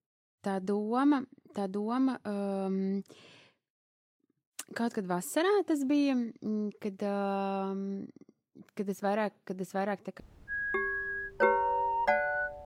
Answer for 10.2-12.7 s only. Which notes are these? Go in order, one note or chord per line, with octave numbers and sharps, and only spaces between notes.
G#6
G4
G4 B4 C#5 A#5
D5 F#5 A5 F#6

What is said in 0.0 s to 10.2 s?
tā doma, tā doma, um, kaut kad vasarā tas bija, mm, kad um, kad es vairāk, kad es vairāk